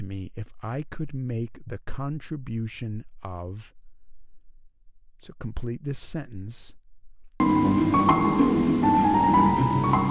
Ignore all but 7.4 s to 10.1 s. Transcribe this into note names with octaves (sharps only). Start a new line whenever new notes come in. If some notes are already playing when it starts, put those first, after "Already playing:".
Already playing: D#3 B3 B5 C6
G#2
G2
E3
E3 C#6
E3 C6
G#3
B3
E3
E3
G#2 A5
A5
G#2 G#5
G3 A#5
A#5
E3
B5
C#2
C3
C#2
C#6
C6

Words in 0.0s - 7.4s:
me if I could make the contribution of. So complete this sentence